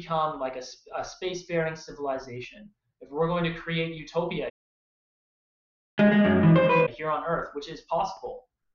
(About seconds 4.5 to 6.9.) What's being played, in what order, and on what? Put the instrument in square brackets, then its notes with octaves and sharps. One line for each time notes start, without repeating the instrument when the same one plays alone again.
[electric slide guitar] G#3
G#3
F#2
E3
C5
B4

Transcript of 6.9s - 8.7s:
here on Earth, which is possible,